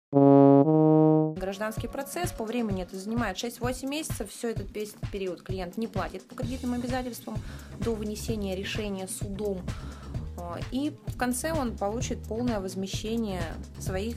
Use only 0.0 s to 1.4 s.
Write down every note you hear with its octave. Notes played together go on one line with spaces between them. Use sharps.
C#3
D#3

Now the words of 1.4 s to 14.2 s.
гражданский процесс, по времени это занимает 6-8 месяцев, все этот весь период клиент не платит по кредитным обязательствам до вынесения решения судом. А, И в конце он получит полное возмещение своих